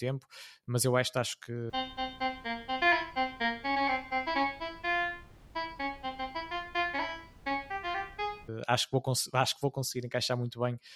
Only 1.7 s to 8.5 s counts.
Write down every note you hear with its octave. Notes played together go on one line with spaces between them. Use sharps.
C4
C4
C4
A#3
C4
F4
E4
C4
A#3
C#4
C#4
C4
C4
E4
C#4
E4
F4
E4
C#4
C4
C4
E4
F4
F4
C#4
E4
C#4
G4
F4
G4
G#4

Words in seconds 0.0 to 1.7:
tempo, mas eu esta acho que